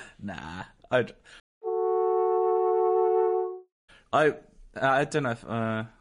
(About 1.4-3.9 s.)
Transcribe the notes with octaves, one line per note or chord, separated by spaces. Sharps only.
F#4 A4